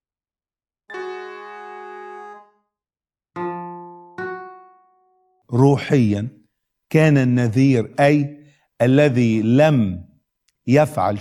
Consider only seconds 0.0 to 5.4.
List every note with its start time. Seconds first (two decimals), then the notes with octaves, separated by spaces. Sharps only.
0.90 G#3 F#4 G#4 A6
3.36 F3
4.18 F#4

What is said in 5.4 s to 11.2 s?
روحيا كان النذير أي الذي لم يفعل